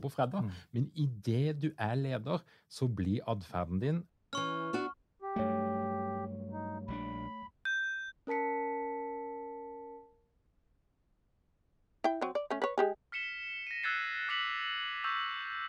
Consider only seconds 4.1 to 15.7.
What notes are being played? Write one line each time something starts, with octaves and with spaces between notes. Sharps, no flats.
E3 C#4 C#6 F6
B3 D4 F#4
G4
G2 F#3 A3 C#5
D#4
A#1 G3 D4 B5
G6
C#4 A#4 A5 B6 C#7
E4 G5
F#3 C4
D5
A3 C#4
B4 C#5
G#3 G4 G#4
F6 B6 C#7 E7 G7
A#6 D#7
E6 F#6 G#6 A6 C7 C#7
D6 F#6 B6 C#7 F7 F#7
C#6 E6 G6 B6 F7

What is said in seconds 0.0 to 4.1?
på fredag, men idet du er leder, så blir atferden din,